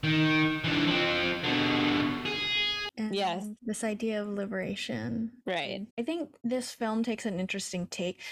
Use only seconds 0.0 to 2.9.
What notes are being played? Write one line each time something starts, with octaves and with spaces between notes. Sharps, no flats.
D#3
E3 D4
F3 C4
B2 D3
G#4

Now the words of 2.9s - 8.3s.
And yes. This idea of liberation. Right. I think this film takes an interesting take.